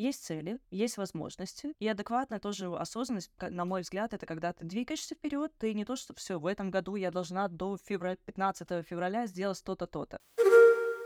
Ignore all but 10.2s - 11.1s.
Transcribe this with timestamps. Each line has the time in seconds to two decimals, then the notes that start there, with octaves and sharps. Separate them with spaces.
10.38 A#4
10.44 G4
10.50 A#4